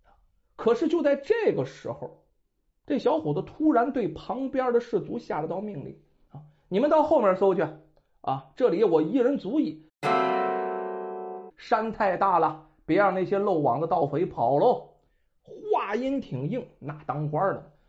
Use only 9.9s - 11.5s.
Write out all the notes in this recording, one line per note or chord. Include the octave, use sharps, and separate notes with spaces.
F#3 G3 A3 A#3 C4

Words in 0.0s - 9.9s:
可是就在这个时候，这小伙子突然对旁边的士卒下了道命令啊：“你们到后面搜去啊，这里我一人足矣。